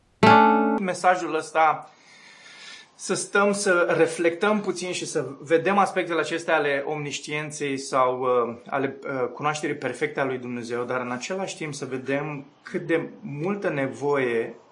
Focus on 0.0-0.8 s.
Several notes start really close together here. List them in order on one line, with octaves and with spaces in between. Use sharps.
A3 C#4 D4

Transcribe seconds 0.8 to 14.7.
mesajul ăsta să stăm să reflectăm puțin și să vedem aspectele acestea ale omniștienței sau uh, ale uh, cunoașterii perfecte a lui Dumnezeu, dar în același timp să vedem cât de multă nevoie